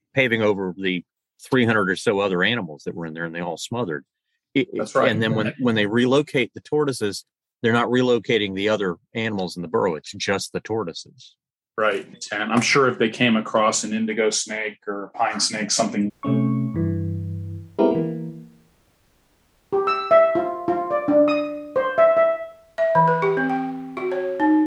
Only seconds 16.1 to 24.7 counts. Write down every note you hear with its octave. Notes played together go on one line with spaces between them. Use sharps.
C3 A3 C#4 C#6
G2 E3
G#3 B3 C4 E4 G4 A#4
E3 A#3
G4
E6
E5
F4
F4
D5
D4
D#6
C5
E5
E5
E5
E3
B4
G4
C4
G5
F#4
C#5
D#4